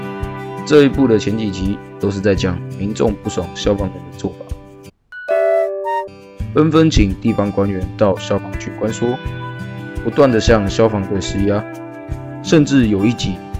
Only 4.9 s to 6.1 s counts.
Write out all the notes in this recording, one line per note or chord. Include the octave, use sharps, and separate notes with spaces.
F#6
G4 D5 E5
A#5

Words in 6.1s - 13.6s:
纷纷请地方官员到消防局关说，不断的向消防队施压，甚至有一集